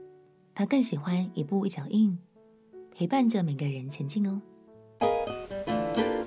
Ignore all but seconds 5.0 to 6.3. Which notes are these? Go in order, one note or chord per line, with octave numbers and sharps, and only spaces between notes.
G#4 A#4 B4 D#5 F5 G#5
F#4 D#5
G3
D3 E3 A3 F4 B4
A#3 D4 F4 G4 A4 B4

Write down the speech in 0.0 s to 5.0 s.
他更喜欢一步一脚印，陪伴着每个人前进哦。